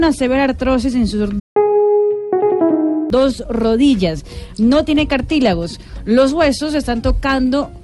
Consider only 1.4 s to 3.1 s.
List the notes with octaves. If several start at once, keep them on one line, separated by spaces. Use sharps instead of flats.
G#4
F#4
G#4
F#4
E4
D#4